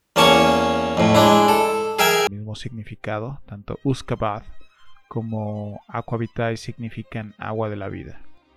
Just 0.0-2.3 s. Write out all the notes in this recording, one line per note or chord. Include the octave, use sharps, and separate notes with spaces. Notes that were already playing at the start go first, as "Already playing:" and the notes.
E2 A#3 C#4 A5 C#6 D#6
F2 A2
G#3 D4 E4
A4
G#4 A#4 E5 G5 G#5